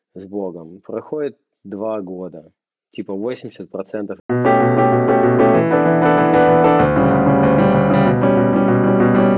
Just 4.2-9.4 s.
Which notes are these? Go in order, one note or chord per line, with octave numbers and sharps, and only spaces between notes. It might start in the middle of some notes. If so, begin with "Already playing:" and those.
B2
A3 C#4 G4
B2
A3 C#4 G4
B2
A3 C#4 G4
B2
A3 C#4 G4
E3
B3 D4 A4
E3
B3 D4 A4
E3
B3 D4 A4
E3
B3 D4 A4
D2
C#3 G3
D2
C#3 G3
D2
C#3 G3
D2
C#3 G3
B2
G3 C#4
B2
G3 C#4
B2
G3 C#4
B2
G3 C#4